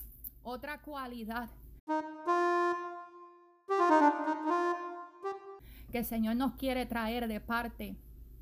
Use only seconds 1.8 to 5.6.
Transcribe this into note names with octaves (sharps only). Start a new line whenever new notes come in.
D#4
F4
G4
F4
D#4
D4
D#4
D#4
F4
G4